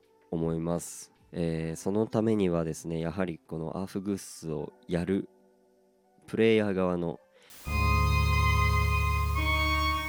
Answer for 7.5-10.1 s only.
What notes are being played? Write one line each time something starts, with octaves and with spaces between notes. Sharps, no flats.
D2 G#2 C6 D#6
D#4 C#6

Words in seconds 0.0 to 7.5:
思います、えー、そのためにはですねやはりこのアーフグースをやるプレイヤー側の、